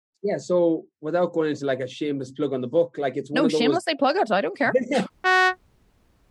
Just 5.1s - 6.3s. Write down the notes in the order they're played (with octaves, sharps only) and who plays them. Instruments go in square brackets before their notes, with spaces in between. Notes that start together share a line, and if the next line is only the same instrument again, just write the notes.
[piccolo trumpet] F#4